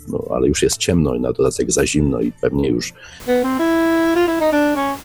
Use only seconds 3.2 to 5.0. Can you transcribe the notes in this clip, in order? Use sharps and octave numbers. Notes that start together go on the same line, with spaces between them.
B3
C4
E4
F4
E4
D#4
D4
C#4